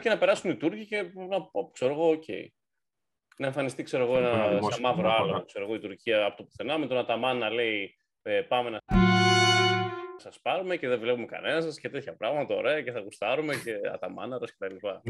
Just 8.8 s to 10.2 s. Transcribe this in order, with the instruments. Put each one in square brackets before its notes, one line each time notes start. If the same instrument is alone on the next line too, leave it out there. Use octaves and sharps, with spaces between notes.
[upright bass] A2 F#3 [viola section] F4 F#4 [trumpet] F#5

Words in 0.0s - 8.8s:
και να περάσουν οι Τούρκοι και να πω, ξέρω εγώ, οκ. Να εμφανιστεί, ξέρω εγώ, Μπορεί να ένα δημόσιο, σαν μαύρο να άλλο, φορά. ξέρω εγώ, η Τουρκία από το πουθενά, με τον Αταμάν να λέει ε, πάμε να